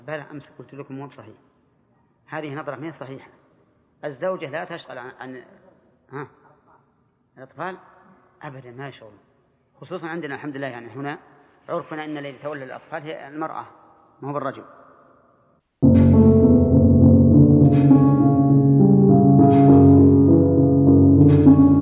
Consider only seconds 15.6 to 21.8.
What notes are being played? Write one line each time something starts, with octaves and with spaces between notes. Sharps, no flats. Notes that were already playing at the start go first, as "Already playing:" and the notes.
F#1
A3
E2
F#1
F#1
D3
C#3
C#4
C#3
C#3
G3
C#3
C#3
F#2
F#2
E3
C#3
F#2
D3
C#4